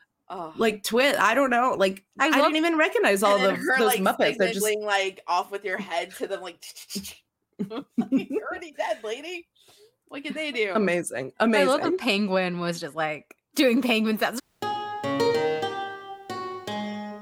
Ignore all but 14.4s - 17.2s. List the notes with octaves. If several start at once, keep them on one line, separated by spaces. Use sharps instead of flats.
G#4
C#3
A#4
D#3
G4
F#4
G#3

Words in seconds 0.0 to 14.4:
Oh. like twit. I don't know. Like I, I didn't even recognize all the her, those like, Muppets. They're just like off with your head to them, like you're already dead, lady. What can they do? Amazing. Amazing. I love the penguin was just like doing penguin sounds.